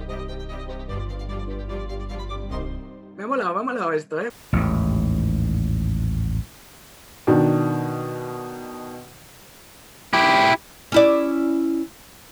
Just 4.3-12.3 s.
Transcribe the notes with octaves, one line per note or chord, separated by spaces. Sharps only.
A1 D#2 G#2
B2 D#3 D4
E4 G4
C#4 E4 D5